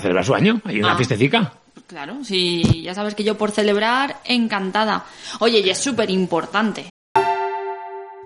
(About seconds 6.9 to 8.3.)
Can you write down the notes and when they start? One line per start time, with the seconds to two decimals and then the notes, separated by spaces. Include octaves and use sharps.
7.16 G4 F5 A5